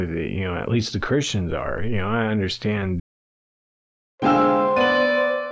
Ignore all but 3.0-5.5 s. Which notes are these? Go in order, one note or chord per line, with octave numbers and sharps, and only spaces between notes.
D3 G#3 C5 F5 G5 G#5 E6
B3 D5 D#7 F#7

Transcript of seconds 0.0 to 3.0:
with it. You know, at least the Christians are. You know, I understand